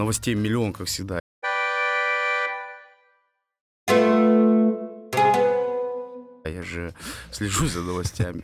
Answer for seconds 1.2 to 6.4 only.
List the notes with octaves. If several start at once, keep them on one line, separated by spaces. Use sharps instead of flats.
B4 D5 G5
A3 B3 F4
C3 G#4
B3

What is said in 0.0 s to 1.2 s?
Новостей миллион, как всегда.